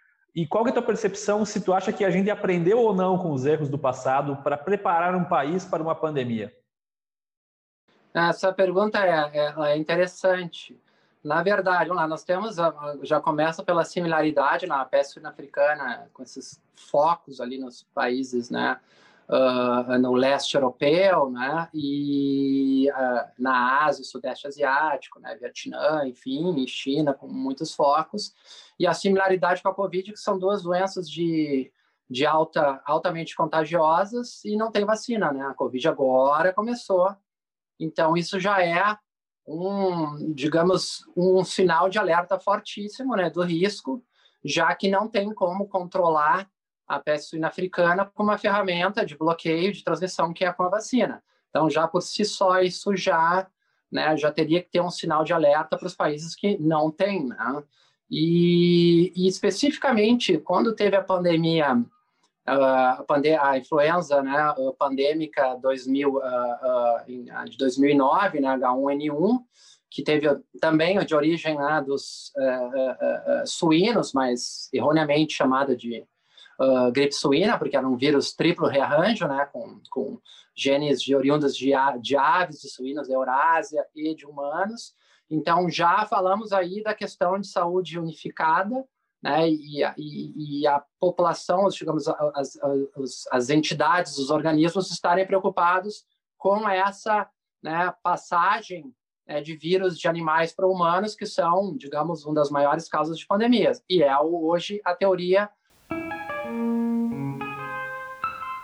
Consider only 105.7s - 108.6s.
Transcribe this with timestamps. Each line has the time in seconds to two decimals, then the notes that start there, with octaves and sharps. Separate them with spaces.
105.91 E4
106.11 G#5
106.29 D5
106.44 A#3
107.12 C#3
107.41 G#4
107.59 C5
108.24 E6
108.42 C6